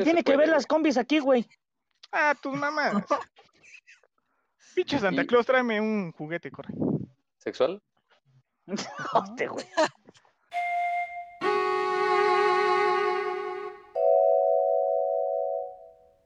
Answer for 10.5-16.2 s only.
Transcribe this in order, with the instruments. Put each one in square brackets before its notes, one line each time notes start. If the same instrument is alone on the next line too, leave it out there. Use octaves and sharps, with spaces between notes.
[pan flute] F5
[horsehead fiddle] F#4 G#4
[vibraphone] B4 C#5 E5 F#5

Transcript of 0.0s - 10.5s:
¿Qué tiene que puede, ver las combis aquí, güey? Ah, tus mamás. Pinche Santa Y- Claus, tráeme un juguete, corre. ¿Sexual? Hostia, güey.